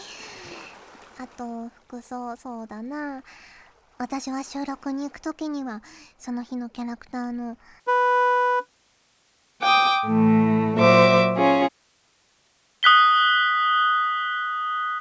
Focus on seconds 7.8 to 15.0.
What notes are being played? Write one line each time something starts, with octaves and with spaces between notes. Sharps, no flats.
B4
G5 D6 D#6
A2 E3 A3
A#2 F#3 C5 E5 D6
C#4 F4 G#4 C#5
D#6 F#6 B6 G7